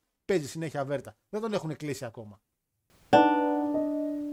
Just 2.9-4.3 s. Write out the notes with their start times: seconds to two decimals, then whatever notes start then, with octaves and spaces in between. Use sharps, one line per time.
3.13 D4 D#4 B4 F#5
3.74 D#5